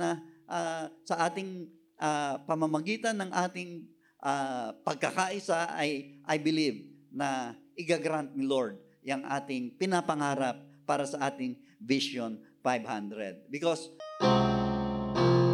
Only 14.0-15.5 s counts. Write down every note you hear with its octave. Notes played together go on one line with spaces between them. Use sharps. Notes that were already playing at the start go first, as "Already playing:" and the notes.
Already playing: D#5
C#2 C3 F#3 C4
C2 A#2 F3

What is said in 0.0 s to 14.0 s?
na ah, sa ating ah, pamamagitan ng ating ah, pagkakaisa ay I believe na igagrant ni Lord yung ating pinapangarap para sa ating Vision 500. Because